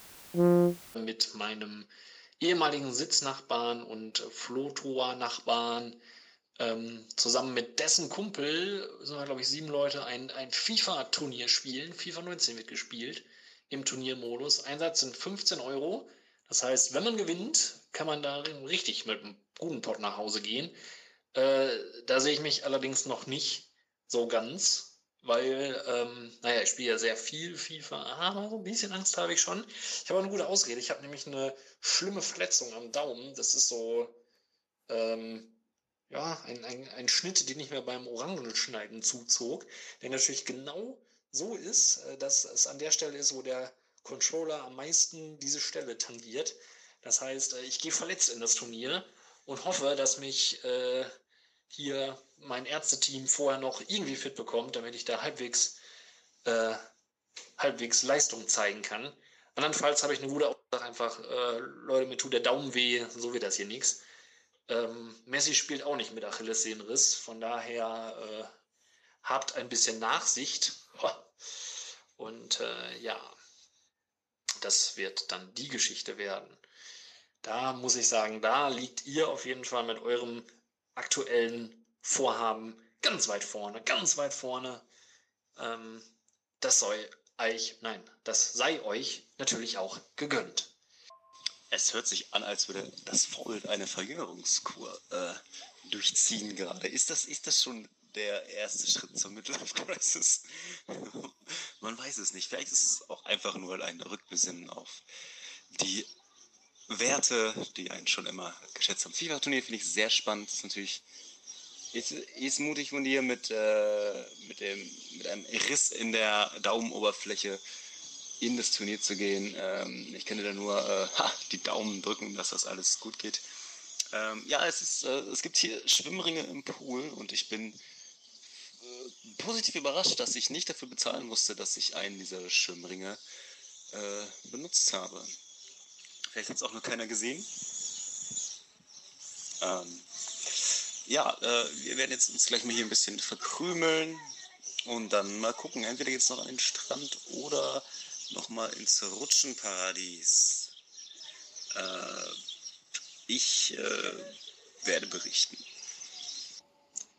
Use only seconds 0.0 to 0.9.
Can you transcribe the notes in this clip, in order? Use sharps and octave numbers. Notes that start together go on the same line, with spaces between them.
F3